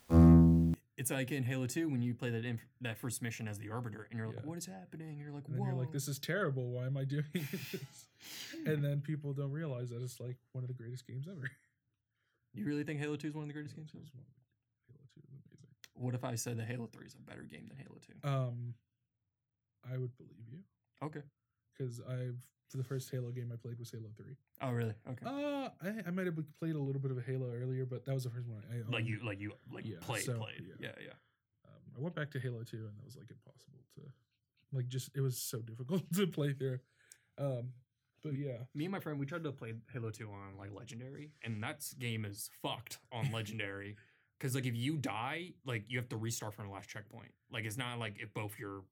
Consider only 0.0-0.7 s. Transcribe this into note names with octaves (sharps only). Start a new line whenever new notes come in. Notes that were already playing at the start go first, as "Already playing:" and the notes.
E2